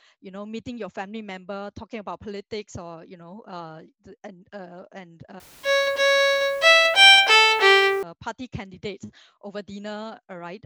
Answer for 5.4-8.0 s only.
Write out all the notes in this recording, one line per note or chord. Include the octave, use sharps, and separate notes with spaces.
C#5
C#5
E5
G5
A4
G4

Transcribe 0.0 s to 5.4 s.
you know, meeting your family member, talking about politics or, you know, uh, and, uh, and